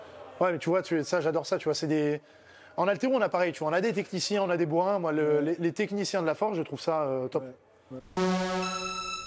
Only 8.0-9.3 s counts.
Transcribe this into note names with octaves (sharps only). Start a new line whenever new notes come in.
F#3
E6